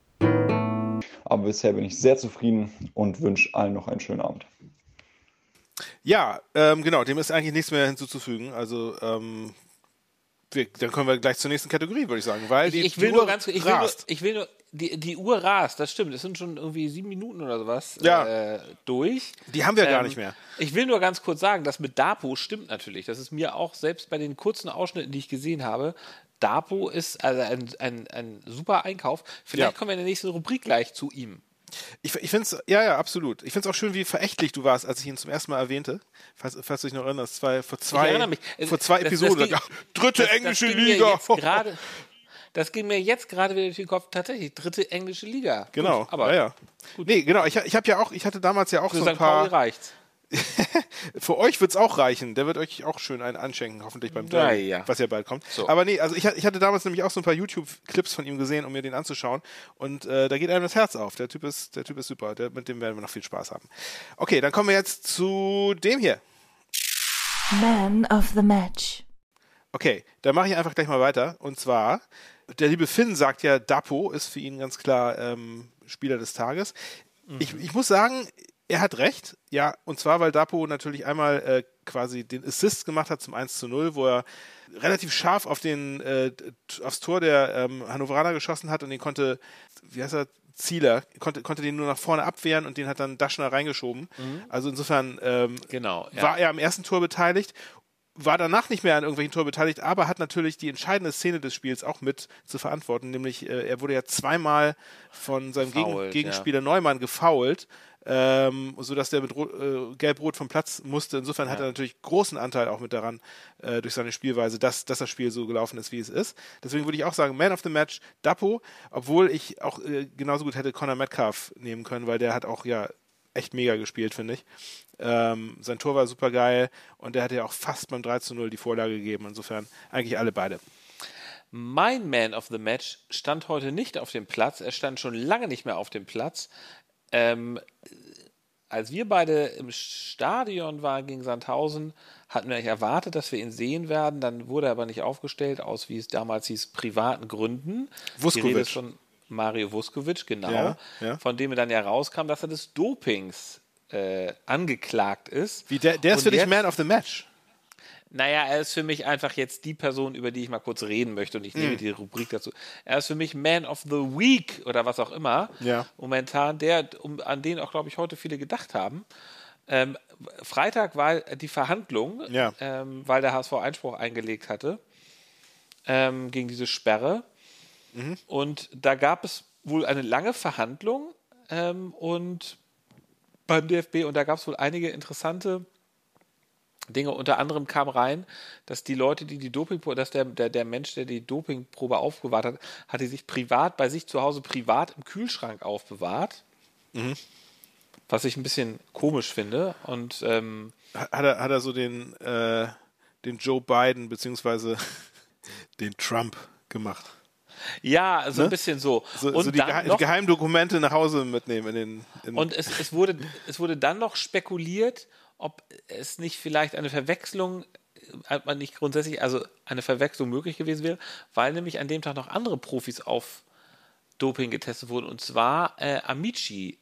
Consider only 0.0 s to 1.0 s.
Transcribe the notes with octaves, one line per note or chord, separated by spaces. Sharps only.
A2 D#3 B3 A#4
A3